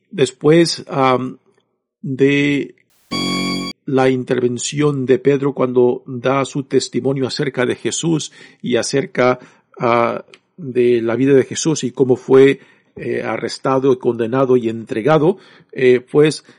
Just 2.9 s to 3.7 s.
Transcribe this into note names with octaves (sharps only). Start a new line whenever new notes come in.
F#1 C#6 D7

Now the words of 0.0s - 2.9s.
después de